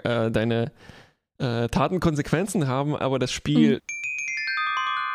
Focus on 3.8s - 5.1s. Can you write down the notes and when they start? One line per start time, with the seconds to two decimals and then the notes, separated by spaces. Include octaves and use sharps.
3.89 D7
4.04 D#7
4.18 D7
4.28 C7
4.37 A6
4.47 G6
4.57 D#6
4.67 D6
4.77 C6
4.87 D6
4.97 F#6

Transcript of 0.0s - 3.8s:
äh, deine äh, Taten Konsequenzen haben, aber das Spiel mhm.